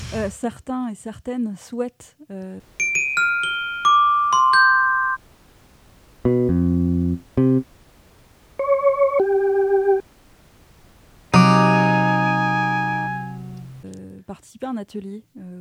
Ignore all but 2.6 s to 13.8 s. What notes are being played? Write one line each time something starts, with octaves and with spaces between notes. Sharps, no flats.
D7
D#7
F6
G7
D6
C6
G6
B2
F2
C3
C#5
G4
C3 F#3 D#4 G#5 D6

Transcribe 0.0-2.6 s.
certains et certaines souhaitent